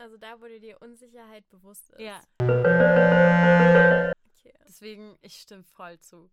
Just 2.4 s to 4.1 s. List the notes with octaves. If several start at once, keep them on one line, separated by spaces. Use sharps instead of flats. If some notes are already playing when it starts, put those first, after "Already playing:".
Already playing: B2
B4
F3 B4 C#5
C5 D5
B4 C#5
C5
C5
B4
B4 C#5
C#5 D#5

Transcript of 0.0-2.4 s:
Also da, wo dir die Unsicherheit bewusst ist. Ja.